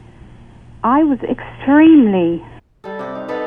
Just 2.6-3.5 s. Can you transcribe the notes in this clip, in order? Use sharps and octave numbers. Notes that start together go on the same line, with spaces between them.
G3 A4
C3 G4
D#4
B3 D#4 A4 B4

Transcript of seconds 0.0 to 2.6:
I was extremely